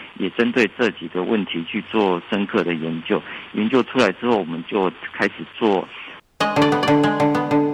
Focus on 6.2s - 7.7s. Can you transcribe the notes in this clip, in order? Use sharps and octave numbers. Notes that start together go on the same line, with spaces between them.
G#3 D#5
D3
D5
B3
D3 D5
G#3
D3
B3
D3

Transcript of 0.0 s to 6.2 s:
也针对这几个问题去做深刻的研究，研究出来之后，我们就开始做